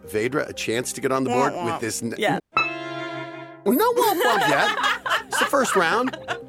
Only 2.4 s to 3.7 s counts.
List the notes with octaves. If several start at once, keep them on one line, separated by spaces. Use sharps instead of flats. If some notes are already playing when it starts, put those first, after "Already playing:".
C#3 E4 F4 E6